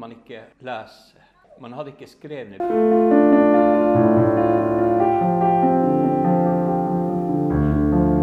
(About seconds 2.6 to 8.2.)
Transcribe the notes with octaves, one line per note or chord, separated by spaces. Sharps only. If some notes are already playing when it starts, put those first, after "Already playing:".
Already playing: F4
A3
F4
D4
D4
F4
F4
A2
A2
F4
F4
F4
G4
F3
G4
C4
D3
C4
F3
G4
G4
F3
F3
D3
D2
D3
F3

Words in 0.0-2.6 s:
man ikke lese. Man hadde ikke skrevne